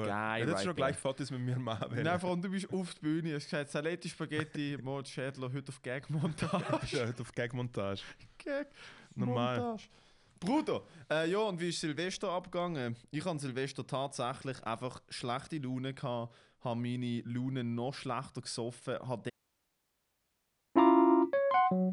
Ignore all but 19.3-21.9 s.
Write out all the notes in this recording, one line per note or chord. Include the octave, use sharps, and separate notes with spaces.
C#4 E4 F4 A#5 D6
C#5
F#5 C6
F#3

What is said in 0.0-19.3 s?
guy. ja, das right ist schon gleich Fotos mit mir machen. Nein, allem, du bist auf die Bühne, hast gesagt, Saletti, Spaghetti, Mord, Schädler, heute auf Gag-Montage. bist ja heute auf Gagmontage. Gag. Normal. Montage. Bruder, äh, ja, und wie ist Silvester abgegangen? Ich hatte Silvester tatsächlich einfach schlechte Laune, gehabt, habe meine Laune noch schlechter gesoffen, habe